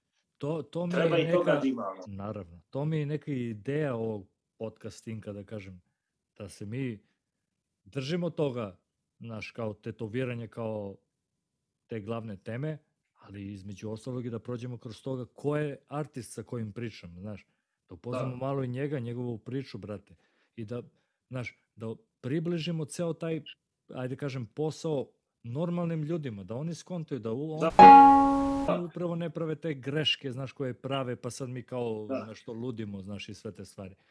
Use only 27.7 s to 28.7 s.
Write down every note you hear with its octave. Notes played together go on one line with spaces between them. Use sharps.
C#4 A#4 G#5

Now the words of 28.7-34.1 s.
oni upravo ne prave te greške, znaš, koje prave, pa sad mi kao Da. nešto ludimo, znaš, i sve te stvari.